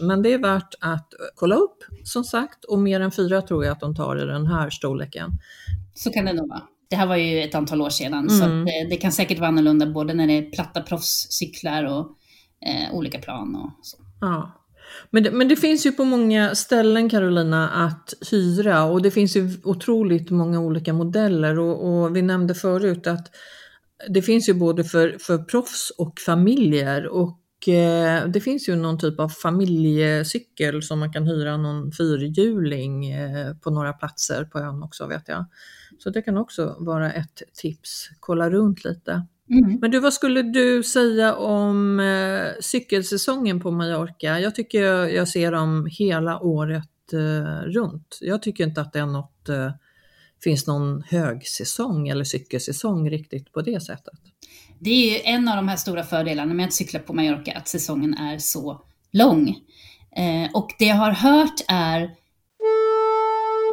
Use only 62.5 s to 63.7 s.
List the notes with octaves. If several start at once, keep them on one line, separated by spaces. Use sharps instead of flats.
A4